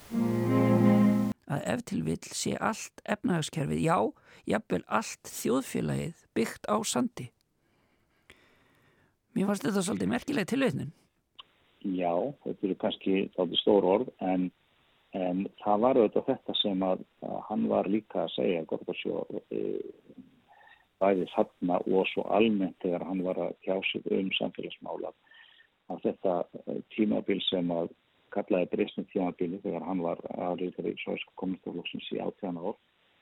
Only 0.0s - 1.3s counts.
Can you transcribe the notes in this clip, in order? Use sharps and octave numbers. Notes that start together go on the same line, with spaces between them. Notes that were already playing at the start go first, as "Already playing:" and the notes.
A#2 F3 G#3 A#3
G#3 C4
G#3 C4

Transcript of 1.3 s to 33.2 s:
að ef til vill sé allt efnahagskerfið, já, jafnvel allt þjóðfélagið byggt á sandi. Mér fannst þetta svolítið merkileg tilveitnun. Já, þetta eru kannski þáttu stór orð en, en það var auðvitað þetta sem að, að hann var líka að segja Gorbatsjó e, bæði þarna og svo almennt þegar hann var að tjásið um samfélagsmála að þetta eh, tímabil sem að kallaði Bresni tímabili þegar hann var aðriður í Sovjasku kommunistaflokksins í 18 ár.